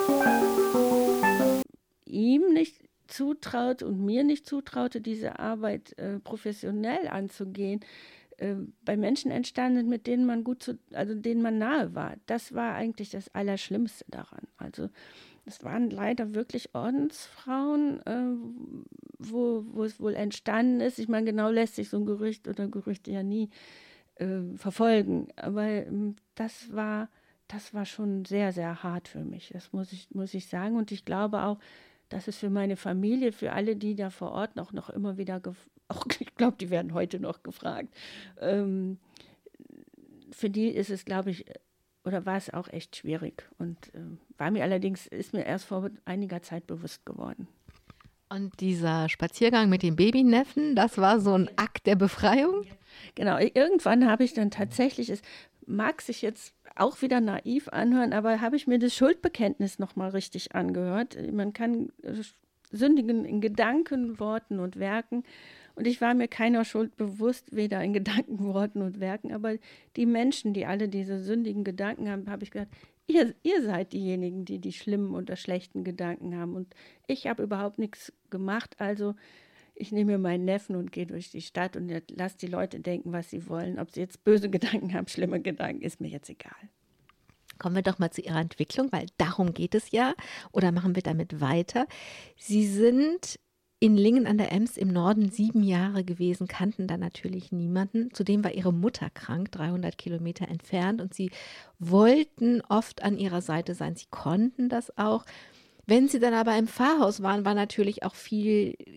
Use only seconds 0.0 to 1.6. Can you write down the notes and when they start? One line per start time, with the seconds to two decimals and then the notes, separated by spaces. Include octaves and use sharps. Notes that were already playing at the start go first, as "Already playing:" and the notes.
Already playing: G4
0.09 C#4
0.21 G5
0.26 A#3 G#5
0.42 G4
0.58 G4
0.74 B3
0.91 B3
1.07 G4
1.23 G3 A5
1.40 C4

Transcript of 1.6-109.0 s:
ihm nicht zutraut und mir nicht zutraute, diese Arbeit äh, professionell anzugehen, äh, bei Menschen entstanden, mit denen man gut zu, also denen man nahe war. Das war eigentlich das Allerschlimmste daran. Also es waren leider wirklich Ordensfrauen, äh, wo, wo es wohl entstanden ist. Ich meine, genau lässt sich so ein Gerücht oder Gerüchte ja nie äh, verfolgen. Aber ähm, das war, das war schon sehr, sehr hart für mich. Das muss ich, muss ich sagen. Und ich glaube auch, dass es für meine Familie, für alle, die da vor Ort noch, noch immer wieder, auch ich glaube, die werden heute noch gefragt, ähm, für die ist es, glaube ich, oder war es auch echt schwierig und äh, war mir allerdings, ist mir erst vor einiger Zeit bewusst geworden. Und dieser Spaziergang mit dem Babyneffen, das war so ein Akt der Befreiung? Genau, irgendwann habe ich dann tatsächlich, es mag sich jetzt auch wieder naiv anhören, aber habe ich mir das Schuldbekenntnis nochmal richtig angehört. Man kann äh, sündigen in Gedanken, Worten und Werken. Und ich war mir keiner Schuld bewusst, weder in Gedanken, Worten und Werken. Aber die Menschen, die alle diese sündigen Gedanken haben, habe ich gesagt, ihr, ihr seid diejenigen, die die schlimmen oder schlechten Gedanken haben. Und ich habe überhaupt nichts gemacht. Also ich nehme mir meinen Neffen und gehe durch die Stadt und lasse die Leute denken, was sie wollen. Ob sie jetzt böse Gedanken haben, schlimme Gedanken, ist mir jetzt egal. Kommen wir doch mal zu Ihrer Entwicklung, weil darum geht es ja. Oder machen wir damit weiter? Sie sind in Lingen an der Ems im Norden sieben Jahre gewesen, kannten da natürlich niemanden. Zudem war ihre Mutter krank, 300 Kilometer entfernt, und sie wollten oft an ihrer Seite sein. Sie konnten das auch. Wenn sie dann aber im Pfarrhaus waren, war natürlich auch viel